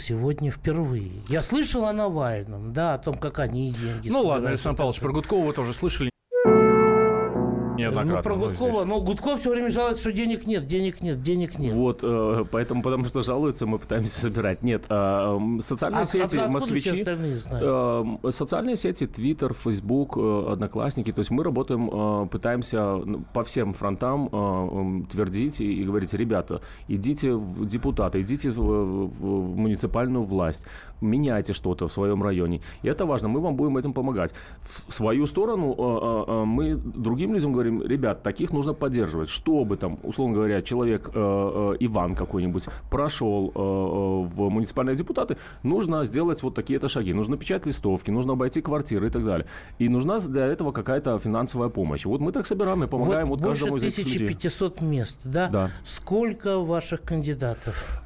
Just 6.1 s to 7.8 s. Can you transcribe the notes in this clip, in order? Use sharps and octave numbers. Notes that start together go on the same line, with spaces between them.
B4
C#2 B2 F#3 A3 A4
C#2 B2 F#3 A3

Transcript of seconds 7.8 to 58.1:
неоднократно. Ну, про Гудкова, но Гудков все время жалуется, что денег нет, денег нет, денег нет. Вот, э, поэтому, потому что жалуются, мы пытаемся собирать. Нет, э, социальные а, сети, а, москвичи? Э, социальные сети, Твиттер, Твиттер, Фейсбук, э, Одноклассники. То есть мы работаем, э, пытаемся по всем фронтам э, твердить и говорить, ребята, идите в депутаты, идите в муниципальную власть, меняйте что-то в своем районе. И это важно, мы вам будем этим помогать. В свою сторону мы другим людям говорим, ребят, таких нужно поддерживать, чтобы там, условно говоря, человек Иван какой-нибудь прошел в муниципальные депутаты, нужно сделать вот такие-то шаги. Нужно печатать листовки, нужно обойти квартиры и так далее далее. И нужна для этого какая-то финансовая помощь. Вот мы так собираем и помогаем вот, вот каждому из этих людей. 1500 мест, да? Да. Сколько ваших кандидатов?